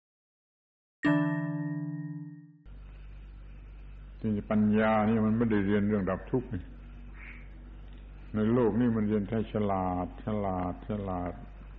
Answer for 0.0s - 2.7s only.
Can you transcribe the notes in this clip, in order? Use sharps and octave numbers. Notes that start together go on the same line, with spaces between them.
D3 E3 D4 A#6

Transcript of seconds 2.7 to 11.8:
จริงปัญญานี่มันไม่ได้เรียนเรื่องดับทุกข์ในโลกนี่มันเรียนแค่ฉลาด ฉลาด ฉลาด